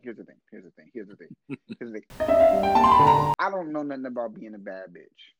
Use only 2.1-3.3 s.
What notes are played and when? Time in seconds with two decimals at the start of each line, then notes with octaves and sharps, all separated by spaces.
2.20 D#5
2.28 D4 E5
2.40 F5
2.52 G3
2.63 G5
2.75 A#3 A5
2.84 C6
2.91 B5
2.99 D3
3.07 A#5